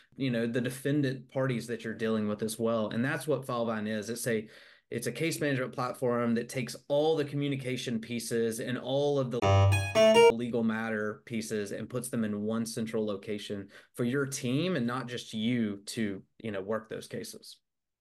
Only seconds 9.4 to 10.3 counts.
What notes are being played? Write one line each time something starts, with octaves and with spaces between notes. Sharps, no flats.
G2
G#5
A3
A#4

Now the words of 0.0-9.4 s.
you know the defendant parties that you're dealing with as well. And that's what FileVine is. It's a it's a case management platform that takes all the communication pieces and all of the